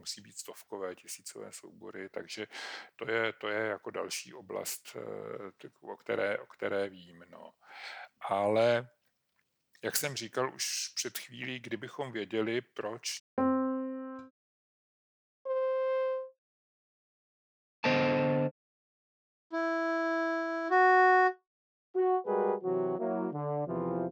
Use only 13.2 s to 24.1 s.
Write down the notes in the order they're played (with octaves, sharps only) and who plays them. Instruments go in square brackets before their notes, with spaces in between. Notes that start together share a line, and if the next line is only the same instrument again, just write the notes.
[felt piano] C4
[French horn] C5
[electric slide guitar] D3 B3 C5 D#5 G5 A5
[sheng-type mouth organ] E4
F#4
[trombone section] F#4
G3 G#3 F#4 G#4 A#4 B4
C3 E3 F#3 F#4
F#3 A#3 E4
D3
E2 C3 E3 F3